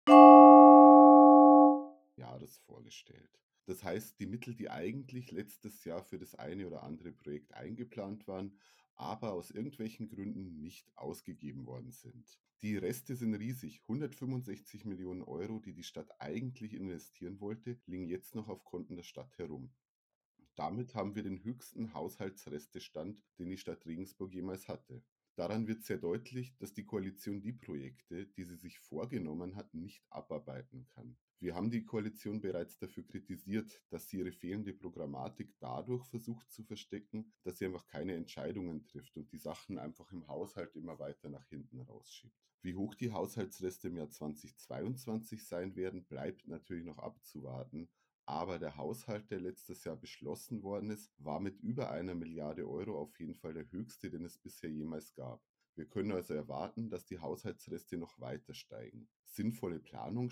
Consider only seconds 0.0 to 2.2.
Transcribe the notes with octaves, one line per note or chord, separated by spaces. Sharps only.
D4 C5 E5 F#5 G#5 C#6